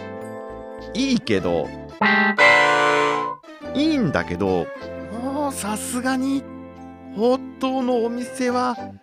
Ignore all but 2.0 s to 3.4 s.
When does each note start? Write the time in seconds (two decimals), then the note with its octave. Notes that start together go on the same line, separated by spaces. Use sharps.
2.01 G#3 A3 G4
2.39 A#2 D3 B4 C5